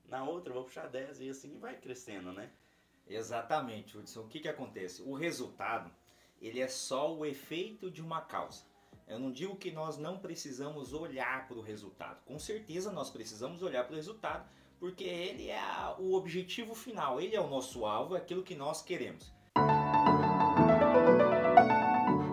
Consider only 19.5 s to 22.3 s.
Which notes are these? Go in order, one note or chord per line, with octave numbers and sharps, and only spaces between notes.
D2 D3 A3 B5
A5
A5
F#2 D3 A3 B5
A5
A5
E2 E3 A3 A5
E5
D5
B4
B2 F#3 A3 B4
D5
E5
E5
B2 A3 F#5
A5
A5
A5
F#2 D3 F#3 A3 B5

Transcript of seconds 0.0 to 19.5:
Na outra, eu vou puxar 10 e assim vai crescendo, né? Exatamente, Hudson. O que, que acontece? O resultado, ele é só o efeito de uma causa. Eu não digo que nós não precisamos olhar para o resultado. Com certeza nós precisamos olhar para o resultado, porque ele é a, o objetivo final, ele é o nosso alvo, é aquilo que nós queremos.